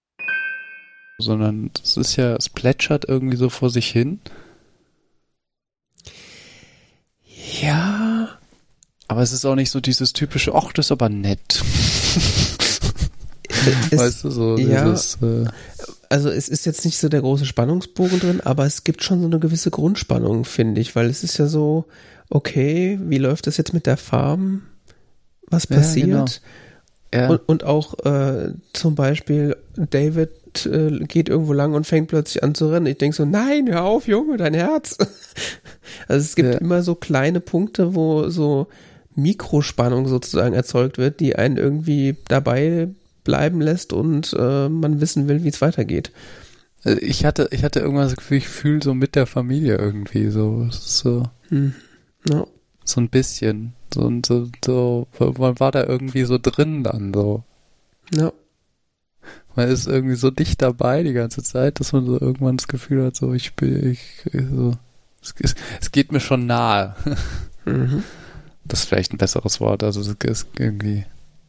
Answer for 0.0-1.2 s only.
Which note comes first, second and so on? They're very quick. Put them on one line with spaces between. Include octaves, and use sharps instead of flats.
D#7 E7 G6 C#7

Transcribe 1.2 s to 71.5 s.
sondern es ist ja, es plätschert irgendwie so vor sich hin. Ja. Aber es ist auch nicht so dieses typische, ach, das ist aber nett. es, weißt du, so ja, dieses, äh, also es ist jetzt nicht so der große Spannungsbogen drin, aber es gibt schon so eine gewisse Grundspannung, finde ich, weil es ist ja so, okay, wie läuft das jetzt mit der Farm? Was passiert? Ja, genau. ja. Und, und, auch äh, zum Beispiel David äh, geht irgendwo lang und fängt plötzlich an zu rennen. Ich denke so, nein, hör auf, Junge, dein Herz. also es gibt ja. immer so kleine Punkte, wo so Mikrospannung sozusagen erzeugt wird, die einen irgendwie dabei bleiben lässt und äh, man wissen will, wie es weitergeht. Also ich hatte, ich hatte irgendwann das Gefühl, ich fühle so mit der Familie irgendwie so, so, hm. no. so ein bisschen, so, so, so, man war da irgendwie so drin dann so. Ja. Man ist irgendwie so dicht dabei die ganze Zeit, dass man so irgendwann das Gefühl hat, so ich bin, ich, so, es, es geht mir schon nahe. Mhm. Das ist vielleicht ein besseres Wort, also es ist irgendwie